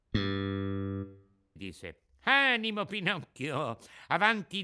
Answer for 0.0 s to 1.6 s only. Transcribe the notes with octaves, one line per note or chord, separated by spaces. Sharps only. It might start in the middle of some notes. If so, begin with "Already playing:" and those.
G2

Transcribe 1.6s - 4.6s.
disse: Animo Pinocchio, avanti